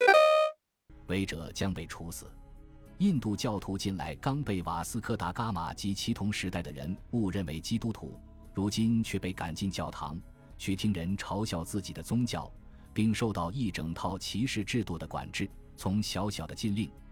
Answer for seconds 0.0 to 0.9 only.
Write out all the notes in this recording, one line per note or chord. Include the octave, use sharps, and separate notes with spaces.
B4
G5
D#5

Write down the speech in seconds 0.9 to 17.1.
违者将被处死。印度教徒近来刚被瓦斯科达伽马及其同时代的人误认为基督徒，如今却被赶进教堂，去听人嘲笑自己的宗教，并受到一整套歧视制度的管制。从小小的禁令，